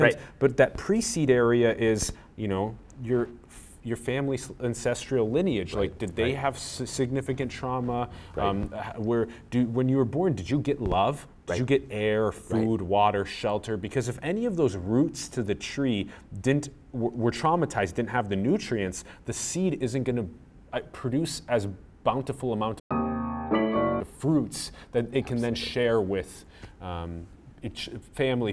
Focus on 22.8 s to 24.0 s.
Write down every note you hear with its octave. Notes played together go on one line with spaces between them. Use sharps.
D#2 C3 D#6
A3 E4 C#5 D6 B6 F#7
F#1 E4 D5 C#6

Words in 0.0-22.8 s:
right. but that pre-seed area is you know your your family's ancestral lineage like did they have s- significant trauma? Um, where do when you were born did you get love did Right. you get air food water shelter because if any of those roots to the tree didn't were, traumatized didn't have the nutrients the seed isn't going to produce as bountiful amount